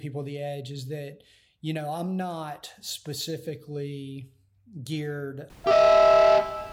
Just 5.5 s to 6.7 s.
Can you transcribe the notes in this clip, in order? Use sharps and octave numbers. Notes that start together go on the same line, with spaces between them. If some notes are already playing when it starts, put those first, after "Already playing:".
G4 D#5 E5